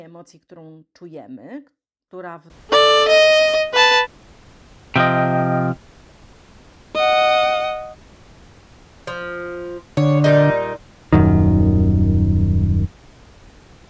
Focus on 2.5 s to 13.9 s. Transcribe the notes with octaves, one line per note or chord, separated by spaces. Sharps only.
A4 D5
D#5
B4 A5
C3 F3 D#5 G5
D#5 F#5
F3
D3 C#5
A#2 G3 D#4
D#1 F#2 D#3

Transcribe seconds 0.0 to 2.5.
emocji, którą czujemy, która w